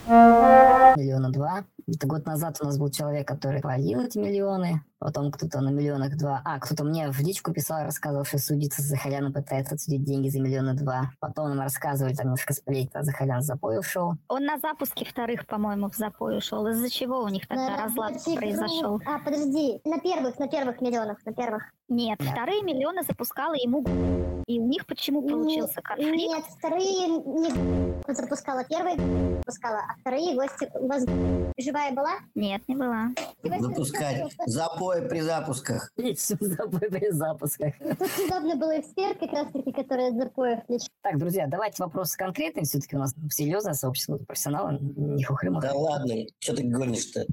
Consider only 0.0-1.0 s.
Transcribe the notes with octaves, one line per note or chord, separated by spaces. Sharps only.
A#3
C4
B3
C4